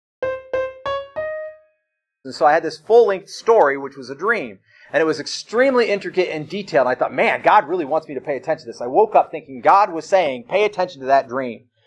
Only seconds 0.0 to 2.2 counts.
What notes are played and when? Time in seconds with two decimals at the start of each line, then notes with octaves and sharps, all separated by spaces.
0.23 C5
0.53 C5
0.86 C#5
1.16 D#5